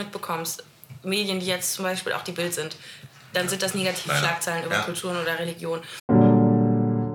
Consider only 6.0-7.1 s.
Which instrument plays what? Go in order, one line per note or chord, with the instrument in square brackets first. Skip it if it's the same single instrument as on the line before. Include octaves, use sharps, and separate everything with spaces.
[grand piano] A#2 G3 A#3 [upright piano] D3 F#3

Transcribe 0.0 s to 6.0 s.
mitbekommst, Medien, die jetzt zum Beispiel auch die Bild sind, dann sind das negative Leider. Schlagzeilen über Ja. Kulturen oder Religion.